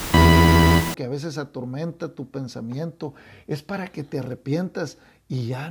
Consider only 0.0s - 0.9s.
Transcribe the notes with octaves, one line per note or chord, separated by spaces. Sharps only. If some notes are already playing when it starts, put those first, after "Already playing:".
E2 B5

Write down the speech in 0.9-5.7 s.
que a veces atormenta tu pensamiento, es para que te arrepientas y ya